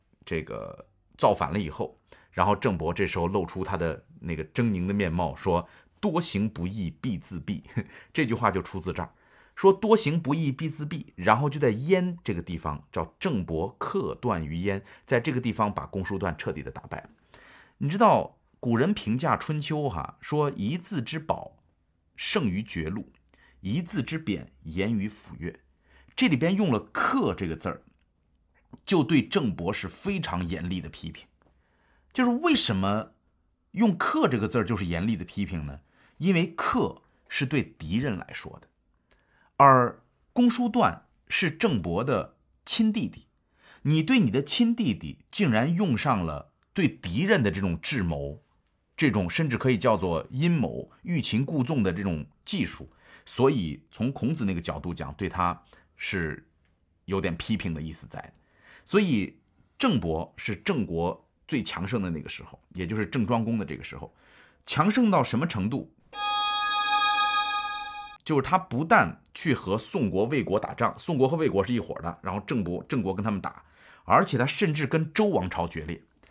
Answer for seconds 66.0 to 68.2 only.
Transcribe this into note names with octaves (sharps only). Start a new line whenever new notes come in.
G#5 D#6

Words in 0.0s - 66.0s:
这个造反了以后，然后郑伯这时候露出他的那个狰狞的面貌，说多行不义必自毙，这句话就出自这儿。说多行不义必自毙，然后就在燕这个地方叫郑伯克段于燕，在这个地方把公叔段彻底的打败了。你知道古人评价春秋哈，说一字之宝胜于绝路，一字之贬严于斧钺。这里边用了克这个字儿，就对郑伯是非常严厉的批评。就是为什么用克这个字儿就是严厉的批评呢？因为克是对敌人来说的。而公叔段是郑伯的亲弟弟，你对你的亲弟弟竟然用上了对敌人的这种智谋，这种甚至可以叫做阴谋、欲擒故纵的这种技术，所以从孔子那个角度讲，对他是有点批评的意思在。所以郑伯是郑国最强盛的那个时候，也就是郑庄公的这个时候，强盛到什么程度？